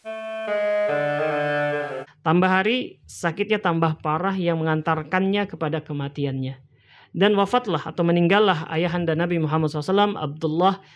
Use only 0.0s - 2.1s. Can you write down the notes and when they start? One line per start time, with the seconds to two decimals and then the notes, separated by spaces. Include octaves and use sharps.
0.05 A3
0.47 G#3
0.88 D3
1.19 D#3
1.30 D3
1.73 D3
1.81 C#3
1.90 C3